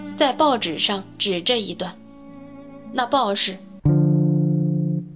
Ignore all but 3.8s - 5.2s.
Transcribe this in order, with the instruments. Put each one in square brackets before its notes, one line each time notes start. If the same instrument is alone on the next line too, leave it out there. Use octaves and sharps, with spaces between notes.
[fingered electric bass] D3 F3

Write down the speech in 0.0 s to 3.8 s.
在报纸上指着一段，那报是